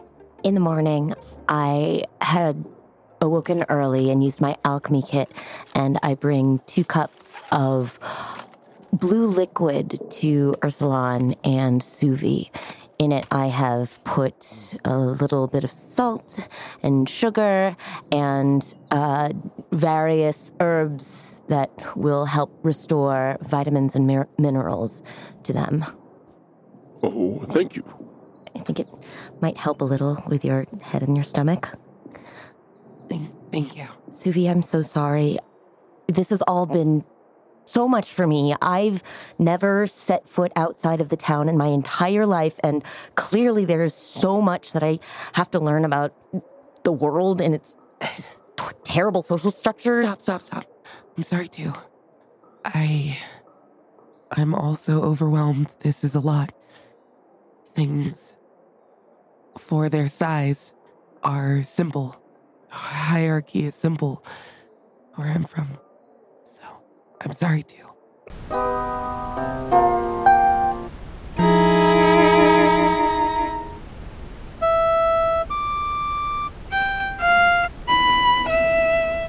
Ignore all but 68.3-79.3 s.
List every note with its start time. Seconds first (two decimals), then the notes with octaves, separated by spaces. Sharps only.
68.51 B3 G4 D#5
69.37 C3
69.71 F3 A#3 F4
70.26 G5
71.39 F3 D#4 E4 G#4 A#5
74.62 E5
75.50 D6
76.72 G5
77.21 F5
77.89 B5
78.50 E5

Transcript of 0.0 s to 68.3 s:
In the morning, I had awoken early and used my alchemy kit, and I bring two cups of blue liquid to Eursulon and Suvi. In it, I have put a little bit of salt and sugar and uh, various herbs that will help restore vitamins and mir- minerals to them. Oh, thank you. I think it might help a little with your head and your stomach. Thank, thank you. Suvi, I'm so sorry. This has all been so much for me. I've never set foot outside of the town in my entire life, and clearly there's so much that I have to learn about the world and its terrible social structures. Stop, stop, stop. I'm sorry too. I. I'm also overwhelmed. This is a lot. Things for their size are simple. Hierarchy is simple where I'm from. So I'm sorry too.